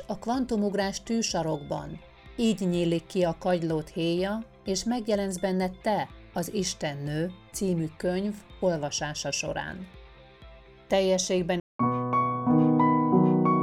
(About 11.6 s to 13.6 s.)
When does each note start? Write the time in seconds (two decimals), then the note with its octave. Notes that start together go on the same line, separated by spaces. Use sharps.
11.79 B2 B3 C#6
12.13 C#6
12.46 D#3 B3
12.79 B5
13.12 D#3 F#3 B3
13.45 C#6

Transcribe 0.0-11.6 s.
a kvantumugrás tűsarokban, így nyílik ki a kagylót héja, és megjelensz benne te, az Istennő című könyv olvasása során. Teljességben